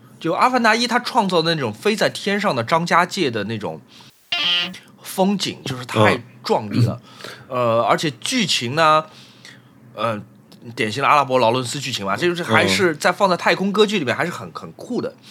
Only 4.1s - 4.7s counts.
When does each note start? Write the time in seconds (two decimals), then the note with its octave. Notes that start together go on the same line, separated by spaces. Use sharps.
4.33 F4
4.38 D4
4.44 F3